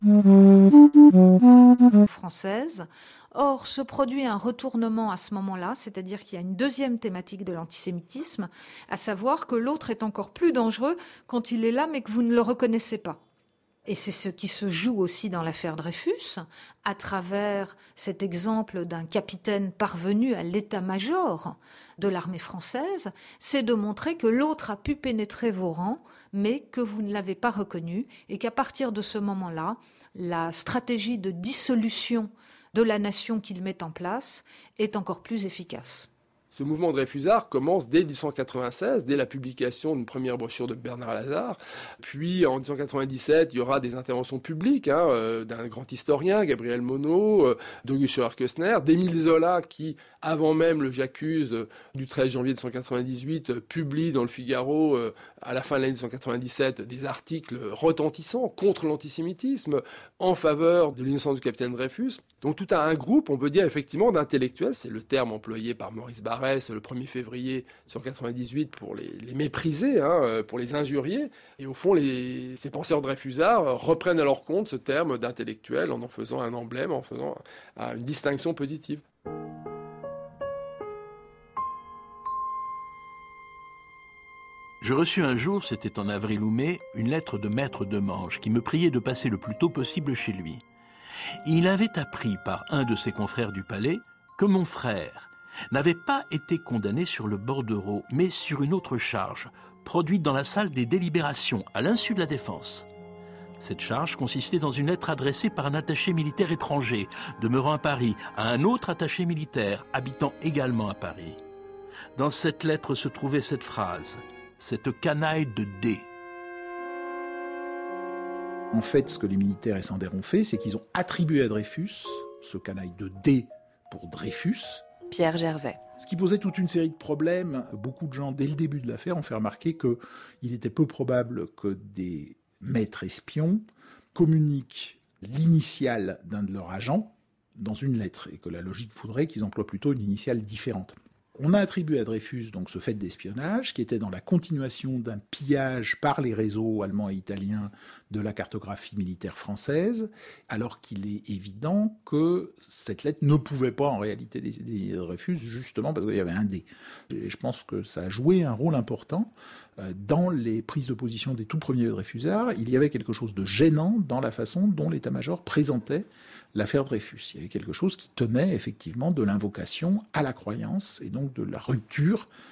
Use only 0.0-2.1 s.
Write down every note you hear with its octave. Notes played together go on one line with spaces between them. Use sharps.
G#3
G3
D4
D4
F#3
B3
B3
G#3